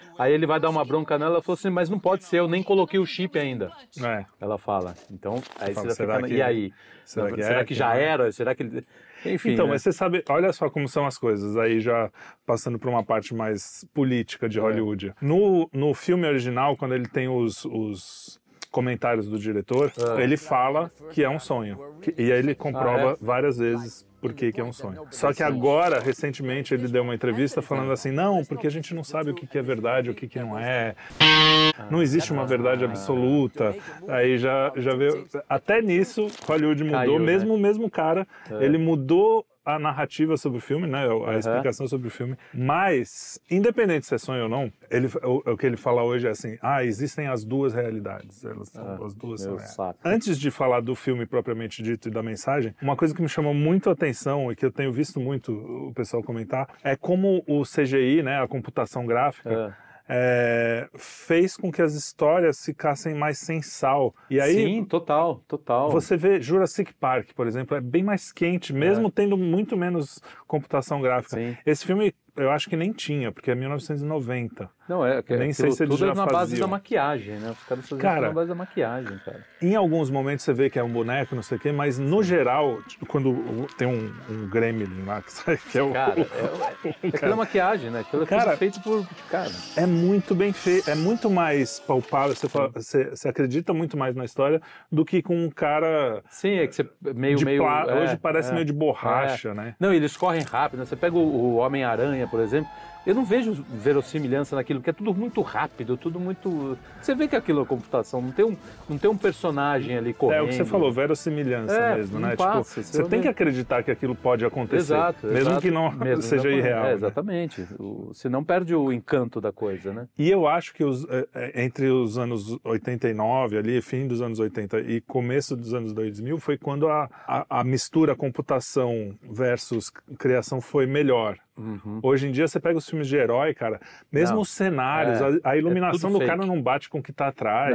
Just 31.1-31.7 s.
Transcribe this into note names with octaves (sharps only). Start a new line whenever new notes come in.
D#3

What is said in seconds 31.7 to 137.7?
não existe uma verdade absoluta. Aí já, já veio. Até nisso, Hollywood mudou, Caiu, mesmo né? o mesmo cara, ele mudou a narrativa sobre o filme, né? A uhum. explicação sobre o filme. Mas, independente se é sonho ou não, ele, o, o, que ele fala hoje é assim: ah, existem as duas realidades. Elas são, ah, as duas são. Antes de falar do filme propriamente dito e da mensagem, uma coisa que me chamou muito a atenção e que eu tenho visto muito o pessoal comentar é como o CGI, né? A computação gráfica. É é, fez com que as histórias ficassem mais sem sal. E aí, Sim, total, total. Você vê Jurassic Park, por exemplo, é bem mais quente, mesmo é. tendo muito menos computação gráfica. Sim. Esse filme eu acho que nem tinha, porque é 1990. Não, é, que Nem aquilo sei se eles tudo já é na base faziam. da maquiagem, né? Os caras faziam Cara, na base da maquiagem, cara. Em alguns momentos você vê que é um boneco, não sei o quê, mas no geral, tipo, quando tem um, um gremlin lá, que é o. Cara, é, é, aquilo é maquiagem, né? Aquilo é Cara, tudo feito por. Cara, É muito bem feito, é muito mais palpável, você, você, você acredita muito mais na história do que com um cara sim, é que você meio. meio é, Hoje parece é. meio de borracha, né? Não, e eles correm rápido. Né? Você pega o, o Homem-Aranha, por exemplo. Eu não vejo verossimilhança naquilo, porque é tudo muito rápido, tudo muito. Você vê que aquilo é computação, não tem um, não tem um personagem ali correndo. É o que você falou, verossimilhança É, mesmo, né? passa, tipo, você tem que acreditar que aquilo pode acontecer. Exato, Mesmo exato. que não Mesmo seja não- irreal. É, né? exatamente. O, se não perde o encanto da coisa, né? E eu acho que os, é, é, entre os anos 89, ali, fim dos anos 80 e começo dos anos 2000, foi quando a, a, a mistura computação versus criação foi melhor. Hoje em dia você pega os filmes de herói, cara, mesmo Uhum. Não, os cenários, é, a, a iluminação tudo do cara fake. não bate com o que tá atrás.